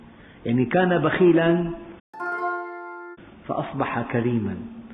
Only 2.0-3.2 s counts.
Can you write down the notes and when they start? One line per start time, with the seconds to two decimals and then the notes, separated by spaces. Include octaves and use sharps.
2.13 A5
2.20 F4
2.26 A4
2.32 F5
2.38 F4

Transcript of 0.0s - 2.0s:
يعني كان بخيلا